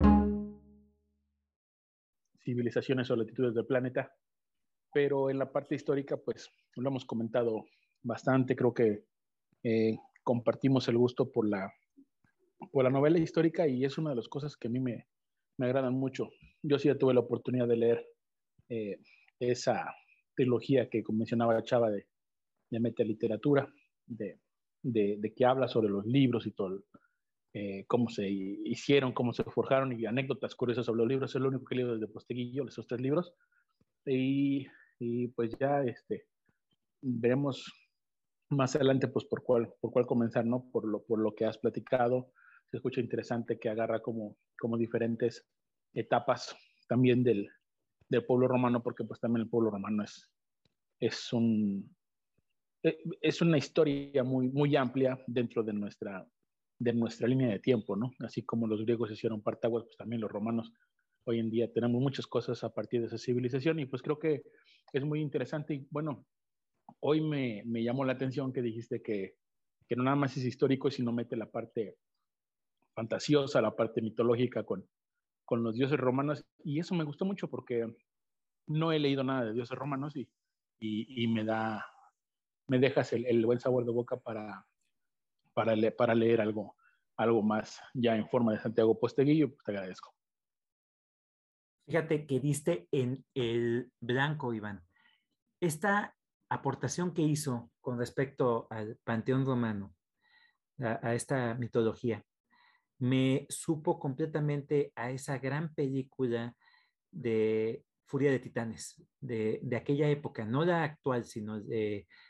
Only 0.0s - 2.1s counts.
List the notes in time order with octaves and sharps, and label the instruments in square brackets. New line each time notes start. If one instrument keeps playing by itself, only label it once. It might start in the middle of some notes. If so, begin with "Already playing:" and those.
[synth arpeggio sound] D2 G#3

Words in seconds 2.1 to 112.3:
civilizaciones o latitudes del planeta, pero en la parte histórica, pues lo hemos comentado bastante, creo que eh, compartimos el gusto por la, por la novela histórica y es una de las cosas que a mí me, me agradan mucho. Yo sí ya tuve la oportunidad de leer eh, esa trilogía que mencionaba Chava de, de metaliteratura, de, de, de, que habla sobre los libros y todo, eh, cómo se hicieron, cómo se forjaron y anécdotas curiosas sobre los libros. Es lo único que he leído desde Posteguillo, esos tres libros. Y, y, pues ya este, veremos más adelante pues por cuál, por cuál comenzar, ¿no? Por lo, por lo que has platicado. Se escucha interesante que agarra como como diferentes etapas también del, del pueblo romano, porque pues también el pueblo romano es, es, un, eh, es una historia muy, muy amplia dentro de nuestra, de nuestra línea de tiempo, ¿no? Así como los griegos hicieron Partaguas, pues también los romanos hoy en día tenemos muchas cosas a partir de esa civilización y pues creo que es muy interesante y bueno, hoy me, me llamó la atención que dijiste que, que no nada más es histórico, sino mete la parte fantasiosa, la parte mitológica con, con los dioses romanos. Y eso me gustó mucho porque no he leído nada de dioses romanos y, y, me da, me dejas el, buen sabor de boca para, para, para leer algo, algo más ya en forma de Santiago Posteguillo, pues te agradezco. Fíjate que diste en el blanco, Iván. Esta aportación que hizo con respecto al panteón romano, a, esta mitología, me supo completamente a esa gran película de Furia de Titanes, de, aquella época, no la actual, sino de,